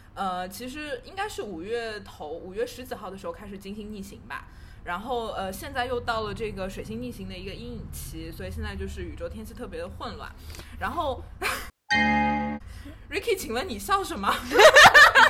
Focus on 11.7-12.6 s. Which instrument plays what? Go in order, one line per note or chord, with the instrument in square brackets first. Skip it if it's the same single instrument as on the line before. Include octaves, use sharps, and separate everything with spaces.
[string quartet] D2 [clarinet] G#5 [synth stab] G6 A#6 C7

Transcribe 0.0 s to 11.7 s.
呃，其实应该是五月头，五月十几号的时候开始金星逆行吧。然后呃，现在又到了这个水星逆行的一个阴影期，所以现在就是宇宙天气特别的混乱。然后